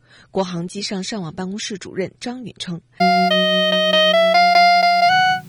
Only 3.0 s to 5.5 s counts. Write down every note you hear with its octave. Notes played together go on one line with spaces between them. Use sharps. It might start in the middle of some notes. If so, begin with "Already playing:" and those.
Already playing: F#3 F#4 F5
D#5
D#5
D#5
E5
F5
F5
F5
F5
F#5